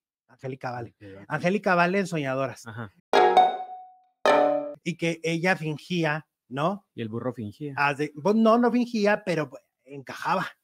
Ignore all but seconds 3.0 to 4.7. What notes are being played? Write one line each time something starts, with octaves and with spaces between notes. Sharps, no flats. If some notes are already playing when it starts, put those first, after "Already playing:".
F#3 G#4 A#4
F#5
D3 D5 D#5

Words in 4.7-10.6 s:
Y que ella fingía, ¿no? Y el burro fingía. De- pues, no, no fingía, pero pues, encajaba